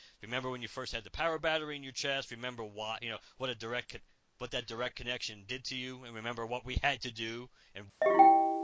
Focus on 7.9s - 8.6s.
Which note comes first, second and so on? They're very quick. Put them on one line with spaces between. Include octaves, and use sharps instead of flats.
D#5 G4 F4 E4 G5